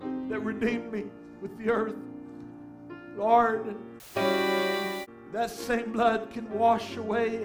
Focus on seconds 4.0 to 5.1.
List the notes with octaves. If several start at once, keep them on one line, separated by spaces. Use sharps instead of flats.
G3 C#4 E4 F#4 G4 D5 D#5 B5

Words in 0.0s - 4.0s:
that redeemed me with the earth. Lord,